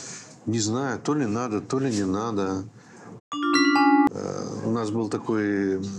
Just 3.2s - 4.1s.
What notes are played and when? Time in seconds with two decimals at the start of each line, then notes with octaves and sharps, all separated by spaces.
3.32 D4 D6
3.43 F4
3.53 C#4 F6 B6
3.65 D4
3.76 C#4 G#5